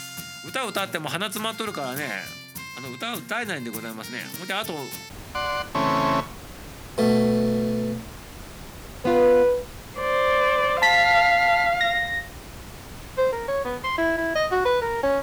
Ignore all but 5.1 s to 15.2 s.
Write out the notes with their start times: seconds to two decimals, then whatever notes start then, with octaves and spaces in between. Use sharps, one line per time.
5.35 D5 F#5 C6
5.75 C#3 E3 A3 C4 C#4
6.98 B2 A3
9.05 B3 F4 B4
9.98 C5 D5
10.82 F5 A5 B6
11.81 A#6
13.18 C5
13.32 A#4
13.48 C#5
13.65 B3
13.84 C6
13.98 E4
14.18 E4
14.35 D#5
14.51 F#4
14.65 B4
14.82 A#4
15.03 C#4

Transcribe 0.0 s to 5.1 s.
歌歌っても鼻詰まっとるからね。あの歌歌えないんでございますね。ほんであと